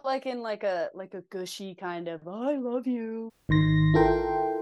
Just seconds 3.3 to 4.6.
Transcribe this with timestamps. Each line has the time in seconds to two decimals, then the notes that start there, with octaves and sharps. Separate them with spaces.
3.49 G#1 D#3 C6 A#6
3.94 E4 F4 A4 A#4 G5 C6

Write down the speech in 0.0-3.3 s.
like in like a like a gushy kind of oh, I love you